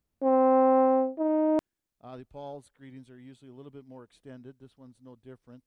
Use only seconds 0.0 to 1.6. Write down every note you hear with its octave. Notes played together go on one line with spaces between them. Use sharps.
C4
D#4